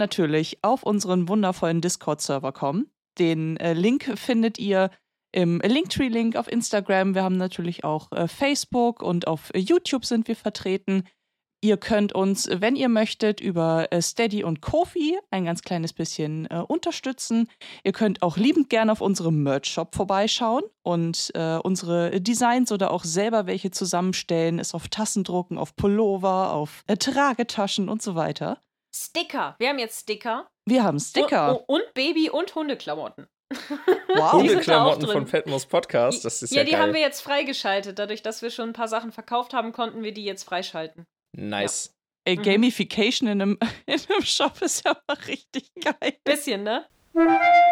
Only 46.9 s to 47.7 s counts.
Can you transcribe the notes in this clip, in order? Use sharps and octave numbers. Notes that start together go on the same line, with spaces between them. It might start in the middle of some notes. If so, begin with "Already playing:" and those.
E4
G5
F5